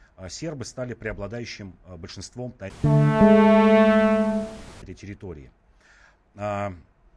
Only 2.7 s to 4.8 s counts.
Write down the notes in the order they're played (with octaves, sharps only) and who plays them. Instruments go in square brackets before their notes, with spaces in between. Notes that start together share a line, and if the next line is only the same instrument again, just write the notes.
[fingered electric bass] D3 [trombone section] A3
[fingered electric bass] G#3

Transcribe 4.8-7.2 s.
этой территории. А